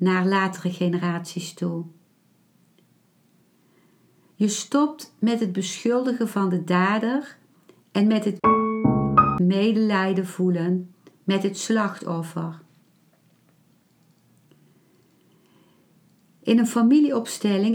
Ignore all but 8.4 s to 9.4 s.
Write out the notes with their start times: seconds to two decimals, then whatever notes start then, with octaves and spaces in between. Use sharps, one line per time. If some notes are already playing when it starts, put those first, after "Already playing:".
8.44 A3 C#6
8.84 C#2
9.17 D#6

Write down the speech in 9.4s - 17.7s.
medelijden voelen met het slachtoffer. In een familieopstelling